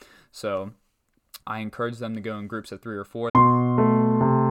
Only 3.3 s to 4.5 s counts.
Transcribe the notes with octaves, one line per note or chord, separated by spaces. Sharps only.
B2 C6
A3
C3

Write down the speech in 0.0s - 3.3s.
So I encourage them to go in groups of three or four.